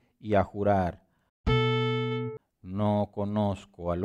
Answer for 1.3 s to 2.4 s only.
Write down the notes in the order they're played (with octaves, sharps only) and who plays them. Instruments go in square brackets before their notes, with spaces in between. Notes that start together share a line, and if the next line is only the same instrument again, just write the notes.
[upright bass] B2 [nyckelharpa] A4